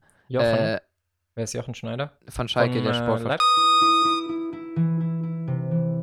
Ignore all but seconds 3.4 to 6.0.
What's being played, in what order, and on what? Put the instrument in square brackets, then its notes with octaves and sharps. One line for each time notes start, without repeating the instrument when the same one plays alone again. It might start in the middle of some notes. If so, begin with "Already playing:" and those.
Already playing: [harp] B4 [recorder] D#6
[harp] E4
E4
E4
E4
E4
E3
E4
E4
C3
E3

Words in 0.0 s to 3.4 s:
Jochen, äh, wer ist Jochen Schneider? Von Schalke, von, der äh, Sportvorstand.